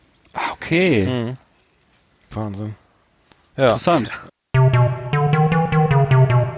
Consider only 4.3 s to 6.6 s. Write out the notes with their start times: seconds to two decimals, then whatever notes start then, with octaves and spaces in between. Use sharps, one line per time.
4.54 C3
4.73 B2
5.13 D3
5.33 D#3
5.52 E3
5.72 D#3
5.91 C#3
6.11 C3
6.30 B2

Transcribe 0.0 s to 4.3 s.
Ah, okay. Mhm. Wahnsinn. Ja, Interessant.